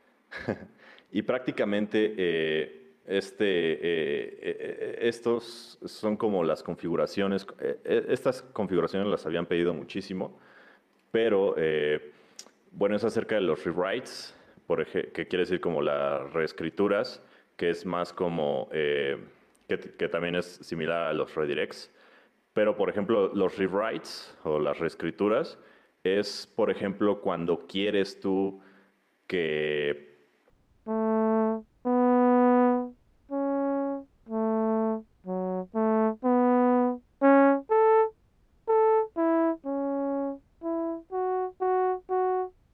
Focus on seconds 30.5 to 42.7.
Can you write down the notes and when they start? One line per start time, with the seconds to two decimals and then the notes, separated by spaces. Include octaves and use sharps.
30.88 A3
31.86 B3
33.31 C#4
34.29 A3
35.27 F#3
35.75 A3
36.25 B3
37.22 C#4
37.71 A4
38.68 A4
39.17 E4
39.66 C#4
40.64 E4
41.12 F#4
41.61 F#4
42.10 F#4